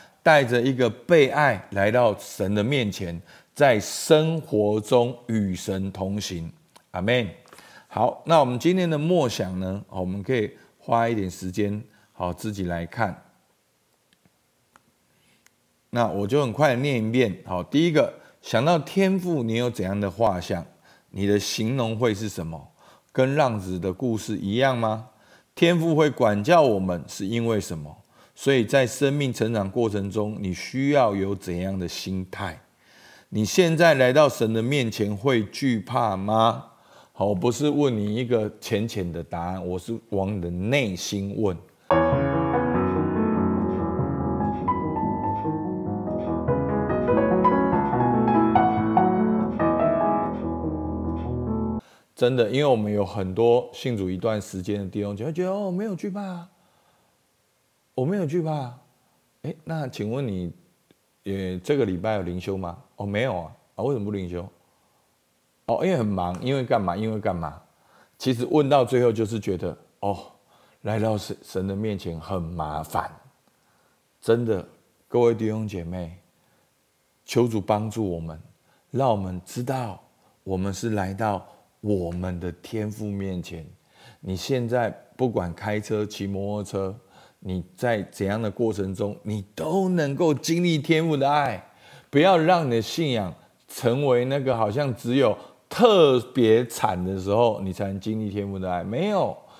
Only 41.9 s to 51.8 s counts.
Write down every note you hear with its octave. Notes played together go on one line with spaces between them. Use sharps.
E2 C#5
C#3
E3
B3
F#2
D#3
A3
F#2
E1
E2
C#3
E1
G#1 G#5
F#2
B5
D#3
A5
G#1
G#2 A5
D#3
F#3
G#2
E1 D#5
E2
C#3 B4
G#3
B1 D#5
A2 B4
C#5
F#3
B5
C#4
C#2 A5
B2
G#5
A3
G#5
E4
A1 F#5
A2
F#3 F#5
A3
E1
E2 D#5
D#3 E5
G#3 G#5
E1
E2
D#3
E1
E2
B2
A3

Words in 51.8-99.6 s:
真的，因为我们有很多信主一段时间的弟兄，就会觉得哦，没有惧怕，我没有惧怕。诶，那请问你，呃，这个礼拜有灵修吗？哦，没有啊。啊，为什么不灵修？哦，因为很忙。因为干嘛？因为干嘛？其实问到最后就是觉得，哦，来到神神的面前很麻烦。真的，各位弟兄姐妹。求主帮助我们，让我们知道我们是来到我们的天父面前。你现在不管开车、骑摩托车，你在怎样的过程中，你都能够经历天父的爱。不要让你的信仰成为那个好像只有特别惨的时候，你才能经历天父的爱。没有。